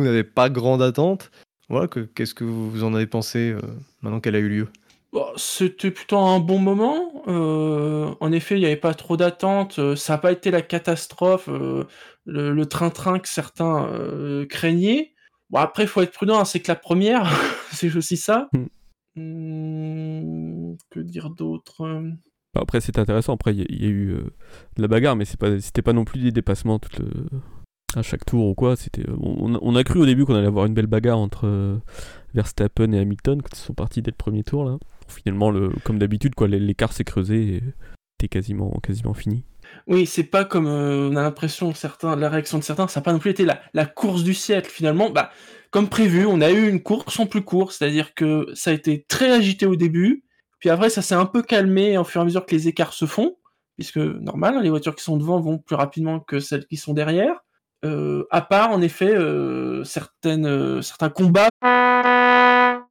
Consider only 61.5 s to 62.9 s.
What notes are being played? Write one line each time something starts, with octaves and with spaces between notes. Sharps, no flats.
B3
B3